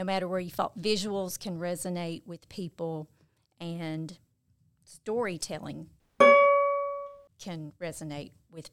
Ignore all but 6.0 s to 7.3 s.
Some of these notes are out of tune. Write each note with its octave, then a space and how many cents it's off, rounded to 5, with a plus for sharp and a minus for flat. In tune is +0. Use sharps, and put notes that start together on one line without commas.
C#5 +35